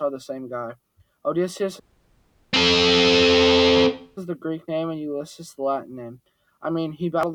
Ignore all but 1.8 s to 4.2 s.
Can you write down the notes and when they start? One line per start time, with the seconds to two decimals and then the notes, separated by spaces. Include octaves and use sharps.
2.54 C4 A4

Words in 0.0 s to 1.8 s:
are the same guy. Odysseus